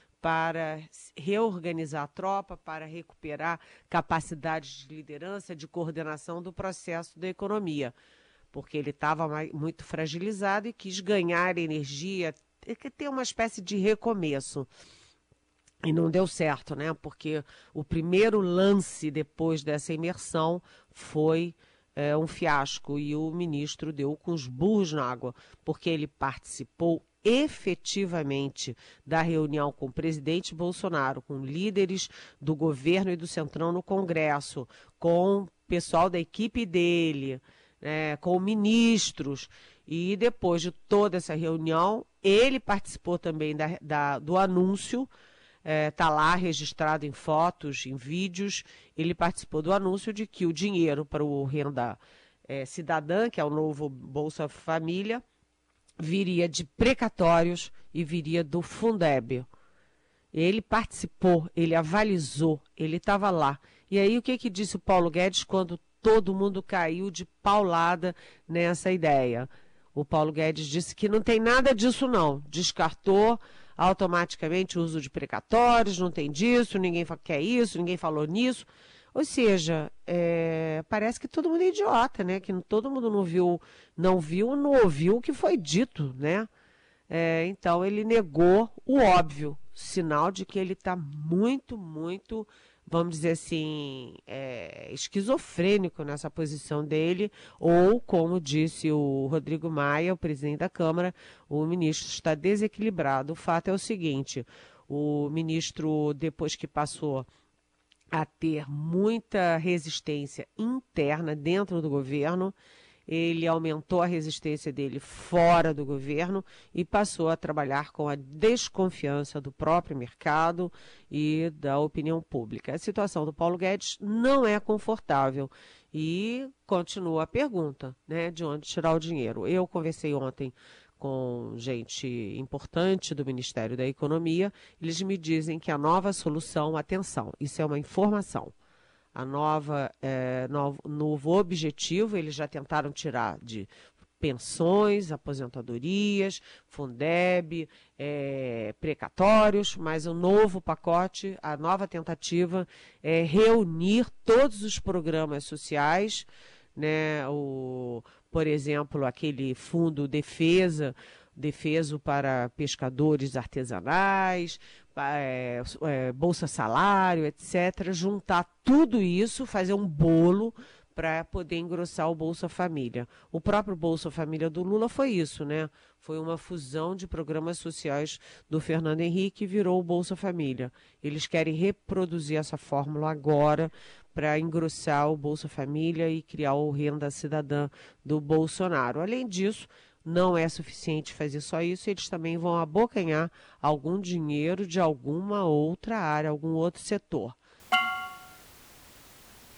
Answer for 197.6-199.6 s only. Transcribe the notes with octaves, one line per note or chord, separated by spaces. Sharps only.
F#5 C#6 F6 C7 F7 F#7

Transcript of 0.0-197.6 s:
para reorganizar a tropa, para recuperar capacidades de liderança, de coordenação do processo da economia, porque ele estava muito fragilizado e quis ganhar energia, ter uma espécie de recomeço. E não deu certo, né? Porque o primeiro lance depois dessa imersão foi é, um fiasco e o ministro deu com os burros na água, porque ele participou efetivamente da reunião com o presidente Bolsonaro, com líderes do governo e do Centrão no Congresso, com o pessoal da equipe dele, né, com ministros. E depois de toda essa reunião, ele participou também da, da do anúncio está é, tá lá registrado em fotos, em vídeos. Ele participou do anúncio de que o dinheiro para o renda é, cidadã, que é o novo Bolsa Família, viria de precatórios e viria do Fundeb. Ele participou, ele avalizou, ele estava lá. E aí o que, que disse o Paulo Guedes quando todo mundo caiu de paulada nessa ideia? O Paulo Guedes disse que não tem nada disso não, descartou automaticamente o uso de precatórios, não tem disso, ninguém quer isso, ninguém falou nisso. Ou seja, é, parece que todo mundo é idiota, né? Que todo mundo não viu, não viu, não ouviu o que foi dito, né? É, então ele negou o óbvio, sinal de que ele está muito, muito vamos dizer assim, é, esquizofrênico nessa posição dele, ou, como disse o Rodrigo Maia, o presidente da Câmara, o ministro está desequilibrado. O fato é o seguinte: o ministro, depois que passou a ter muita resistência interna dentro do governo, ele aumentou a resistência dele fora do governo e passou a trabalhar com a desconfiança do próprio mercado e da opinião pública. A situação do Paulo Guedes não é confortável e continua a pergunta, né, de onde tirar o dinheiro. Eu conversei ontem com gente importante do Ministério da Economia, eles me dizem que a nova solução, atenção, isso é uma informação a nova é, novo, novo objetivo, eles já tentaram tirar de pensões, aposentadorias, Fundeb, é, precatórios, mas o novo pacote, a nova tentativa é reunir todos os programas sociais, né, o, por exemplo, aquele fundo defesa, defeso para pescadores artesanais, é, é, bolsa salário, etc. Juntar tudo isso, fazer um bolo para poder engrossar o Bolsa Família. O próprio Bolsa Família do Lula foi isso, né? Foi uma fusão de programas sociais do Fernando Henrique e virou o Bolsa Família. Eles querem reproduzir essa fórmula agora para engrossar o Bolsa Família e criar o Renda Cidadã do Bolsonaro. Além disso, não é suficiente fazer só isso, eles também vão abocanhar algum dinheiro de alguma outra área, algum outro setor.